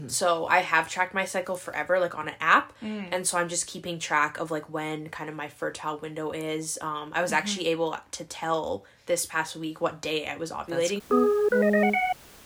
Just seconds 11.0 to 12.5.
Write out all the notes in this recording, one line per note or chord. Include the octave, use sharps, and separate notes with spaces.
B3 G#4
G#3 B4
D#5
D#5
F#5
F#5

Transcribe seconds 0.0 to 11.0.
So I have tracked my cycle forever, like on an app, and so I'm just keeping track of like when kind of my fertile window is. Um, I was actually able to tell this past week what day I was ovulating